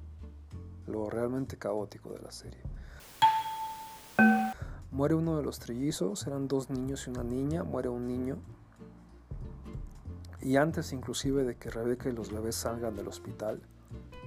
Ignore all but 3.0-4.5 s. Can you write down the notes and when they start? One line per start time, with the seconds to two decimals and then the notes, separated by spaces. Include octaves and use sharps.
3.22 A5
4.19 A3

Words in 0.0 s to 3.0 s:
Lo realmente caótico de la serie.